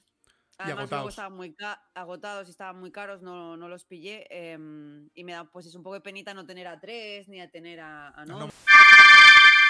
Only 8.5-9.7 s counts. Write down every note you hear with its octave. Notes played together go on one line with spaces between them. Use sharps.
D6 G6 A6 C7 D7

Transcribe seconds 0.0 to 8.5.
Además, luego agotados. estaban muy agotados y estaban muy caros, no, no los pillé. eh, y me da pues es un poco de penita no tener a tres, ni a tener a, a Nómada.